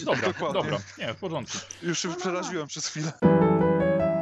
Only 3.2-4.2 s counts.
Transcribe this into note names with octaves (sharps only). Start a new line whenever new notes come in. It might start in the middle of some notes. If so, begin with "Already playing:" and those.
F#2 E3 G3 B4
A4
B4
C#5
E5